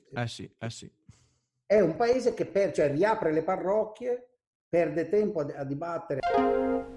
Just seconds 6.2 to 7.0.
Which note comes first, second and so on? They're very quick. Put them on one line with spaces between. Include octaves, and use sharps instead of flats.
F5 C5 A#4 G#4 C4